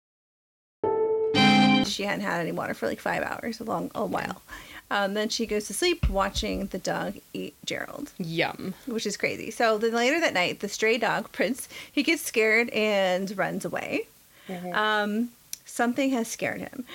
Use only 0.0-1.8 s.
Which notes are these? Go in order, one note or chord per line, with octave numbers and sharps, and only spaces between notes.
A4
D3 G#3 C4 G5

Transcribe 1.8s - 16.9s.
she hadn't had any water for like five hours, a long a while. Um, then she goes to sleep watching the dog eat Gerald. Yum. which is crazy. So then later that night, the stray dog Prince he gets scared and runs away. Um, something has scared him.